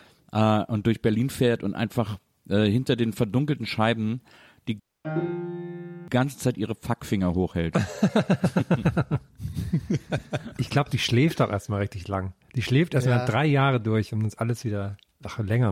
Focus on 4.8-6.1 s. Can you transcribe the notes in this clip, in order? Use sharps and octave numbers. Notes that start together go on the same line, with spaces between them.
D#3
F3